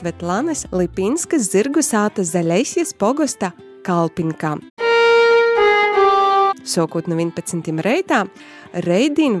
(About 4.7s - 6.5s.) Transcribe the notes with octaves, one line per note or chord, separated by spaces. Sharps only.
A#4
G#4
G4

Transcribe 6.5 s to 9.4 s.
Sokot no 11. reitā, Reidīna